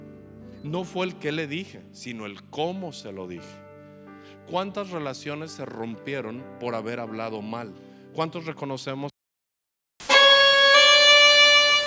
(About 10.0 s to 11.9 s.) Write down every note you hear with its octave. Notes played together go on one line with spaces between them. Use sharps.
C#5
D5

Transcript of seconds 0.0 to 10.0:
No fue el que le dije, sino el cómo se lo dije. ¿Cuántas relaciones se rompieron por haber hablado mal? ¿Cuántos reconocemos